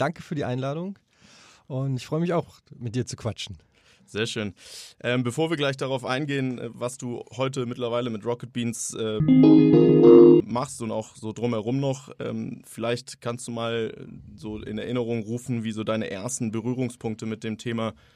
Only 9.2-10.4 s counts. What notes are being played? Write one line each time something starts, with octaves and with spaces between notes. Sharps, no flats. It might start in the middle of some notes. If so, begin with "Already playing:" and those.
Already playing: D#3
C4
C4 D#4 G#4
D#3
D#3 F4 A#4
D#3
C4 F4 A#4
C4 F4